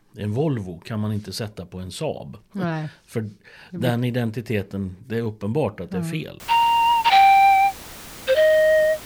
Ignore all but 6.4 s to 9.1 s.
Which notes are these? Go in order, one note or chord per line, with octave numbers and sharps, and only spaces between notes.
A#5
A#5
G5
C5
D#5